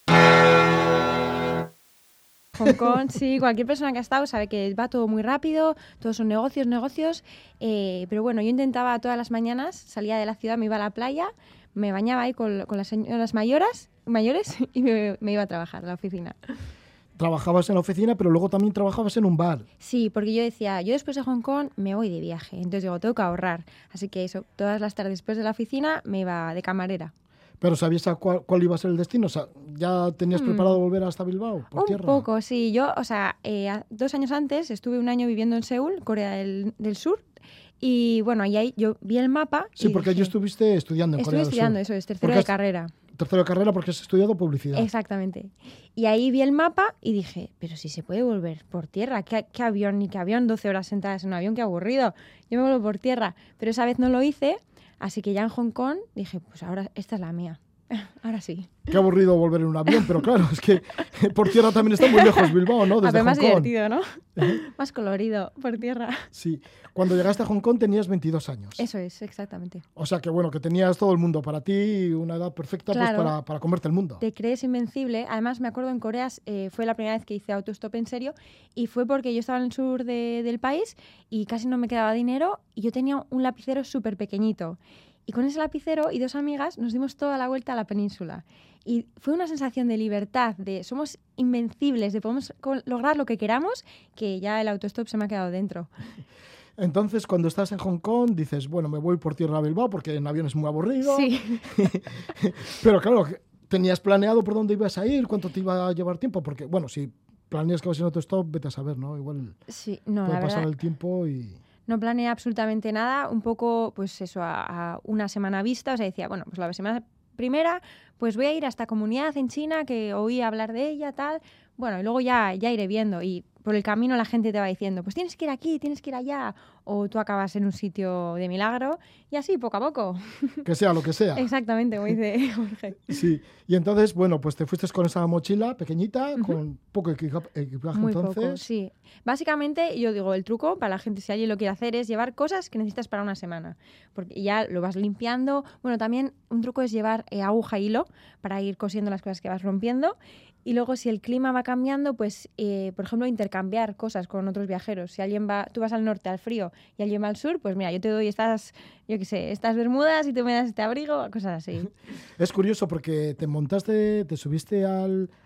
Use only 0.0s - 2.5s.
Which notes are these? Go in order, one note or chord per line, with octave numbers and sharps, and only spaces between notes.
E2 B2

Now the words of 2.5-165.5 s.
Hong Kong, sí, cualquier persona que ha estado sabe que va todo muy rápido, todos son negocios, negocios. eh, pero bueno, yo intentaba todas las mañanas, salía de la ciudad, me iba a la playa, me bañaba ahí con, con las señoras mayoras, mayores y me, me iba a trabajar a la oficina. Trabajabas en la oficina, pero luego también trabajabas en un bar. Sí, porque yo decía, yo después de Hong Kong me voy de viaje, entonces digo, tengo que ahorrar. Así que eso, todas las tardes después de la oficina me iba de camarera. Pero ¿sabías cuál, cuál iba a ser el destino? O sea, ¿ya tenías preparado volver hasta Bilbao por. Un tierra? poco, sí. Yo, o sea, eh, dos años antes estuve un año viviendo en Seúl, Corea del, del Sur, y bueno, ahí yo vi el mapa. Sí, y porque allí dije, estuviste estudiando en Estuve Corea del estudiando, Sur. eso es, tercero de carrera. Tercero de carrera porque has estudiado publicidad. Exactamente. Y ahí vi el mapa y dije, pero si se puede volver por tierra, ¿qué, qué avión? Ni qué avión, 12 horas sentadas en un avión, qué aburrido. Yo me vuelvo por tierra. Pero esa vez no lo hice, así que ya en Hong Kong dije, pues ahora esta es la mía. ahora sí. Qué aburrido volver en un avión, pero claro, es que por tierra también está muy lejos Bilbao, ¿no? A Desde ver, más Hong Kong. divertido, ¿no? más colorido por tierra. Sí. Cuando llegaste a Hong Kong tenías 22 años. Eso es, exactamente. O sea que bueno, que tenías todo el mundo para ti, una edad perfecta pues, para, para comerte el mundo. Te crees invencible. Además, me acuerdo en Corea, eh, fue la primera vez que hice autostop en serio y fue porque yo estaba en el sur de- del país y casi no me quedaba dinero y yo tenía un lapicero súper pequeñito. Y con ese lapicero y dos amigas nos dimos toda la vuelta a la península. Y fue una sensación de libertad, de somos invencibles, de podemos lograr lo que queramos, que ya el autostop se me ha quedado dentro. Entonces, cuando estás en Hong Kong, dices, bueno, me voy por tierra a Bilbao porque en avión es muy aburrido. Sí. Pero claro, ¿tenías planeado por dónde ibas a ir? ¿Cuánto te iba a llevar tiempo? Porque, bueno, si planeas que vas en autostop, vete a saber, ¿no? Igual Sí, no, puede la pasar verdad. el tiempo y... No planeé absolutamente nada, un poco, pues eso, a, a una semana vista. O sea, decía, bueno, pues la semana primera, pues voy a ir a esta comunidad en China que oí hablar de ella, tal. Bueno, y luego ya, ya iré viendo. Y por el camino la gente te va diciendo, pues tienes que ir aquí, tienes que ir allá, o tú acabas en un sitio de milagro, y así, poco a poco. Que sea lo que sea. Exactamente, como dice Jorge. Sí, y entonces, bueno, pues te fuiste con esa mochila pequeñita, con poco equipaje Muy entonces. poco, sí. Básicamente, yo digo, el truco para la gente, si alguien lo quiere hacer, es llevar cosas que necesitas para una semana, porque ya lo vas limpiando. Bueno, también un truco es llevar eh, aguja e hilo para ir cosiendo las cosas que vas rompiendo y luego, si el clima va cambiando, pues, eh, por ejemplo, intercambiar cosas con otros viajeros. Si alguien va, tú vas al norte, al frío, y alguien va al sur, pues mira, yo te doy estas, yo qué sé, estas bermudas y tú me das este abrigo, cosas así. Es curioso porque te montaste, te subiste al,